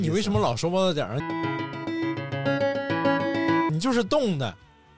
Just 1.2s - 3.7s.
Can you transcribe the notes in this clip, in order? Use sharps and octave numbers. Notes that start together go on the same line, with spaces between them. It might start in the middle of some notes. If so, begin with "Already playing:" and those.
Already playing: E3
E4
C#3
C#3
E4
E4
C#3
C#3
C#3
C#4
C#4
C#4
E3
C#4
C#4
E4
E3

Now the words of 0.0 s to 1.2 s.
你为什么老说不到点儿啊？